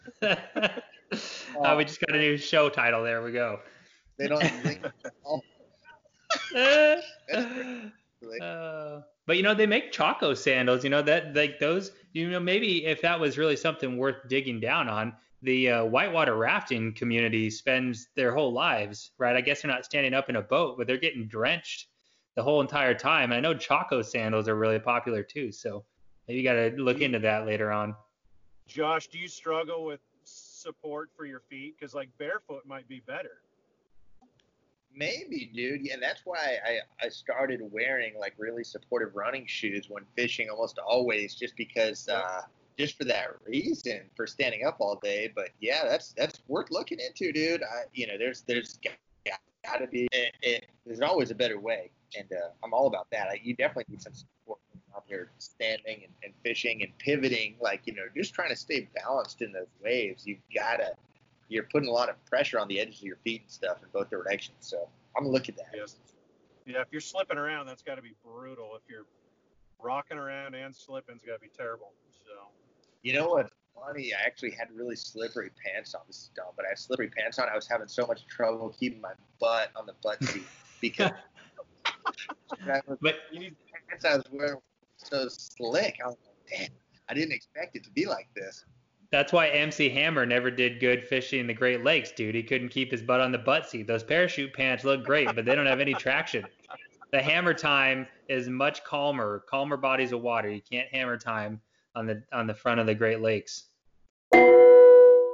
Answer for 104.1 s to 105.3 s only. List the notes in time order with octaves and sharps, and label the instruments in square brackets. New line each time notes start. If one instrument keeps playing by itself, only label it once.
[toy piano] F4 F#5 [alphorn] B4